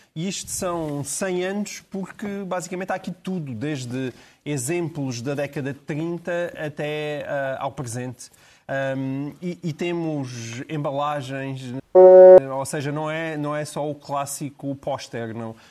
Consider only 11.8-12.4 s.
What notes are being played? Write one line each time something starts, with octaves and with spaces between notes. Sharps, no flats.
F#3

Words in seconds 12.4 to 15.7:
ou seja, não é, não é só o clássico póster, não.